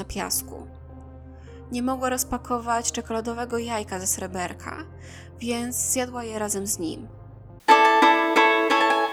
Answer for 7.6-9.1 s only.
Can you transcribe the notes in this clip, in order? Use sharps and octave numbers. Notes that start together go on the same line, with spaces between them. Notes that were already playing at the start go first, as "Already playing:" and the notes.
E4 A4 D5 A5
A5
E4 A4 D5
E4 A4 C#5
E4 A4 C#5 G#5
A5
G#5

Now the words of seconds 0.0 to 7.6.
piasku. Nie mogła rozpakować czekoladowego jajka ze sreberka, więc zjadła je razem z nim.